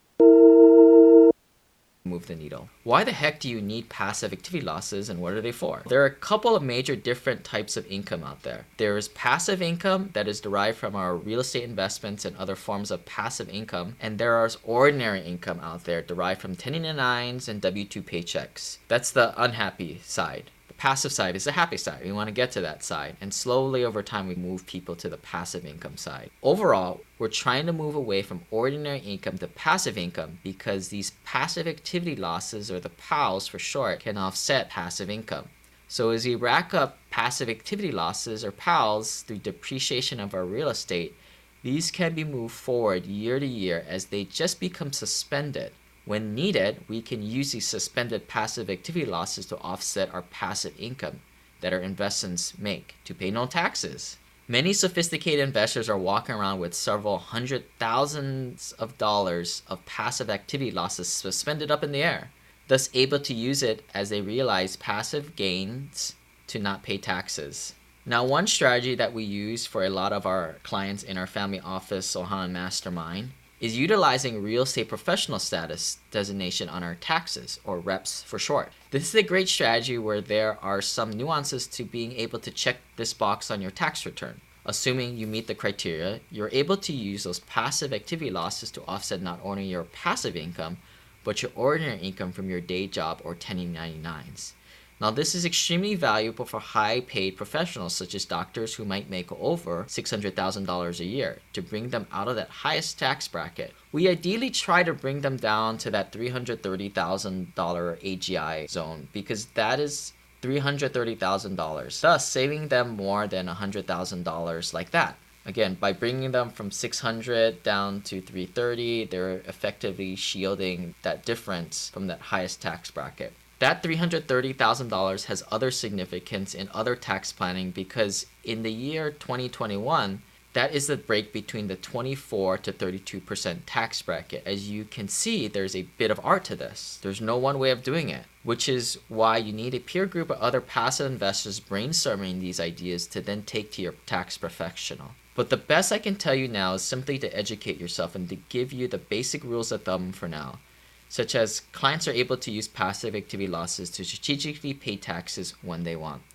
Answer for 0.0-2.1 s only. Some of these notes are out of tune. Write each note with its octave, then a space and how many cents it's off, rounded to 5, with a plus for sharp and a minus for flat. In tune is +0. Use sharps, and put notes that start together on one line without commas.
E4 +0 A#4 -25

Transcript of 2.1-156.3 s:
move the needle. Why the heck do you need passive activity losses and what are they for? There are a couple of major different types of income out there. There is passive income that is derived from our real estate investments and other forms of passive income, and there is ordinary income out there derived from 1099s and W 2 paychecks. That's the unhappy side passive side is the happy side. We want to get to that side. And slowly over time, we move people to the passive income side. Overall, we're trying to move away from ordinary income to passive income because these passive activity losses, or the PALs for short, can offset passive income. So as we rack up passive activity losses, or PALs, through depreciation of our real estate, these can be moved forward year to year as they just become suspended when needed, we can use these suspended passive activity losses to offset our passive income that our investments make to pay no taxes. Many sophisticated investors are walking around with several hundred thousands of dollars of passive activity losses suspended up in the air, thus able to use it as they realize passive gains to not pay taxes. Now, one strategy that we use for a lot of our clients in our family office Ohana Mastermind is utilizing real estate professional status designation on our taxes, or REPS for short. This is a great strategy where there are some nuances to being able to check this box on your tax return. Assuming you meet the criteria, you're able to use those passive activity losses to offset not only your passive income, but your ordinary income from your day job or 1099s. Now, this is extremely valuable for high paid professionals such as doctors who might make over $600,000 a year to bring them out of that highest tax bracket. We ideally try to bring them down to that $330,000 AGI zone because that is $330,000, thus saving them more than $100,000 like that. Again, by bringing them from 600 down to 330, they're effectively shielding that difference from that highest tax bracket. That $330,000 has other significance in other tax planning because in the year 2021, that is the break between the 24 to 32% tax bracket. As you can see, there's a bit of art to this. There's no one way of doing it, which is why you need a peer group of other passive investors brainstorming these ideas to then take to your tax professional. But the best I can tell you now is simply to educate yourself and to give you the basic rules of thumb for now such as clients are able to use passive activity losses to strategically pay taxes when they want.